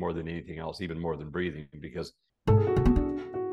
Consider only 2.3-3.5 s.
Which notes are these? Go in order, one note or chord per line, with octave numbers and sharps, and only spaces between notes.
G#2 A4
G#4
F#4
C#3
B3
D4
F#4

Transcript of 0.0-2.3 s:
more than anything else, even more than breathing, because